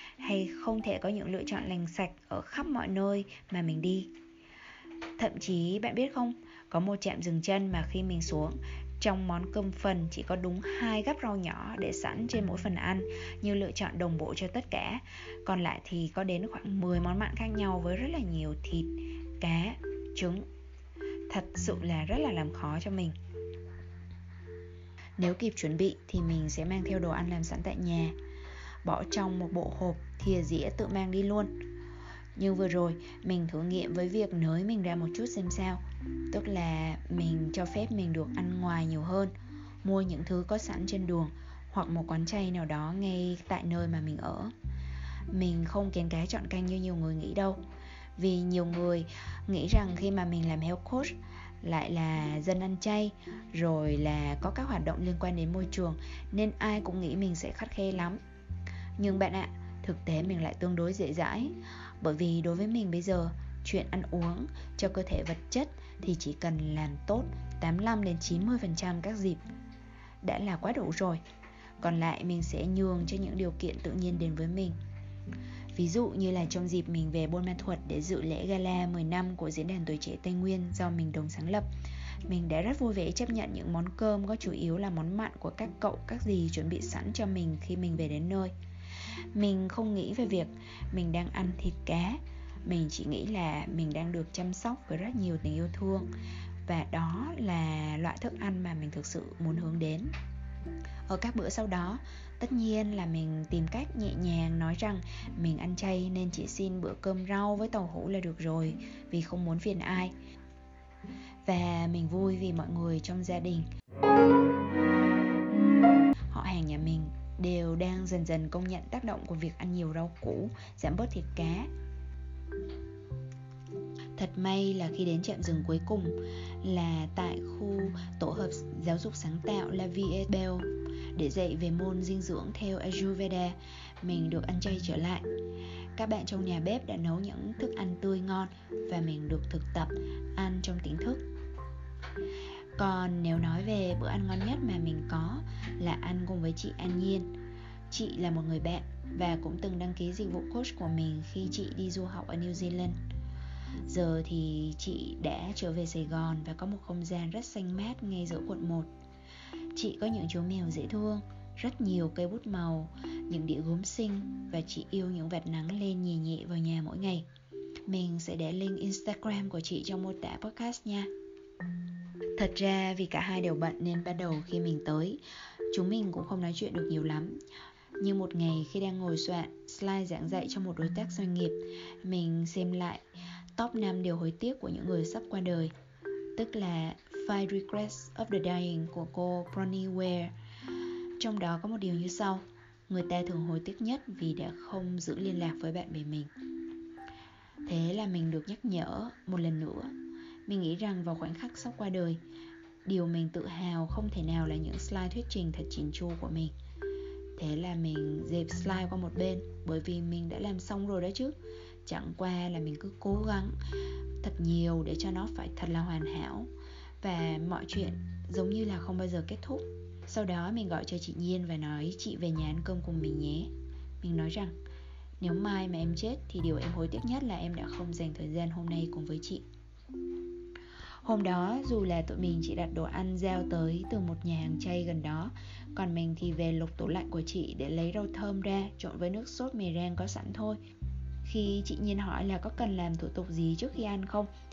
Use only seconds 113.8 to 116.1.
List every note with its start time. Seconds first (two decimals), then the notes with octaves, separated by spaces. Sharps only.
113.91 F#2 C#3 G#3
114.03 G#4
114.16 A#4
114.30 B4
114.68 D#3 F#3 B3 D#4 A#4
115.44 D#3 G#3 C#4
115.83 F5